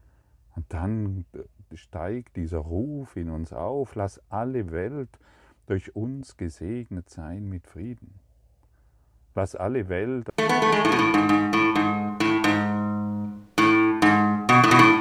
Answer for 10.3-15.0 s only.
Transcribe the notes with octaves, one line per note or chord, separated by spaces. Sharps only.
A3
B3
A3
G#3
A2
B2
A2
G#2
G#2
A2
G#2
A2
G#2
A2
G#2
B2
A2
B2
A2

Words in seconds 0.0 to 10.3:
Und dann steigt dieser Ruf in uns auf, lass alle Welt durch uns gesegnet sein mit Frieden. Lass alle Welt